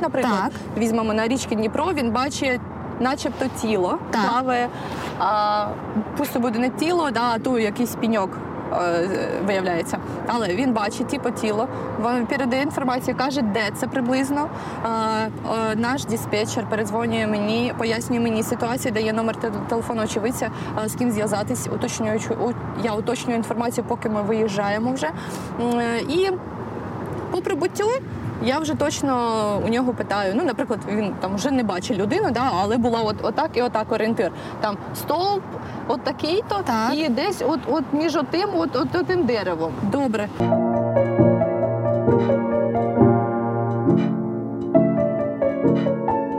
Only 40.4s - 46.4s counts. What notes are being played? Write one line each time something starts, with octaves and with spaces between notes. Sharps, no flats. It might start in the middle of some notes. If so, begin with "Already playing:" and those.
Already playing: A#2 F3 A#3 F5
E5
D5
C#5
A#2 F3 A#3 D5
E5
E5
D5
A#2 G3 A#3 A#4
C#5
D5
F5
A#2 G3 A#3
C#3 F3 A3
C#3 F3 A3 E5
D5
D5
C#5
C#3 F3 A3 A#4
C#5
A5